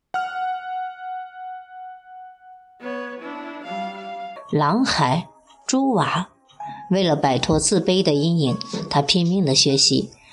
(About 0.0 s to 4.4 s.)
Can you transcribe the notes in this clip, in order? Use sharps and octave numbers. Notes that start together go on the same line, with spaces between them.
F#5 F6
B3 C#5
D4 E4
G3 F5
F5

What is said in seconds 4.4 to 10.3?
“狼孩”“猪娃”。为了摆脱自卑的阴影，她拼命的学习，